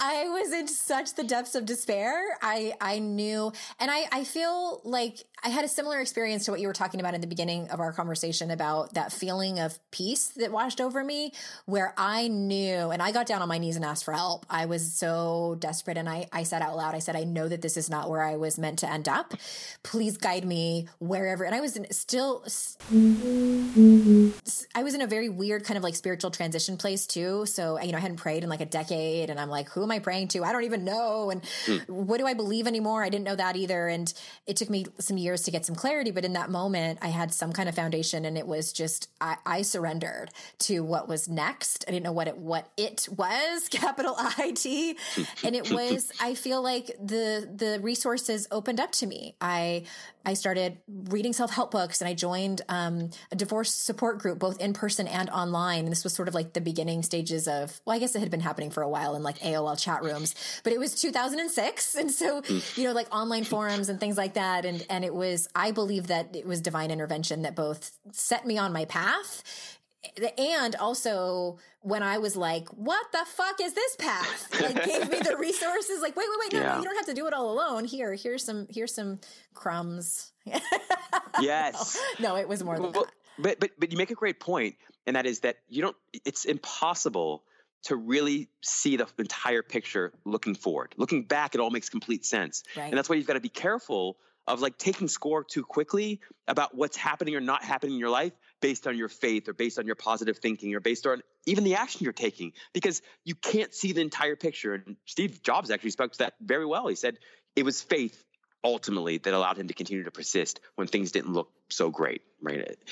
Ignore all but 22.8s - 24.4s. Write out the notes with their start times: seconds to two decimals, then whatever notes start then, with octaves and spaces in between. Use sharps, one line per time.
22.90 A3
23.18 B3
23.75 A3
24.03 G#3